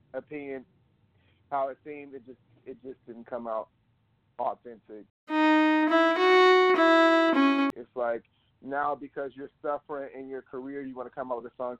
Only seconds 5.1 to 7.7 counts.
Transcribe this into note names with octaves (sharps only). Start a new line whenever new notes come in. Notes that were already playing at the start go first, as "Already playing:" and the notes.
D#4
E4
F#4
E4
C#4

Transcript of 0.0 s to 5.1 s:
opinion, how it seemed, it just it just didn't come out authentic.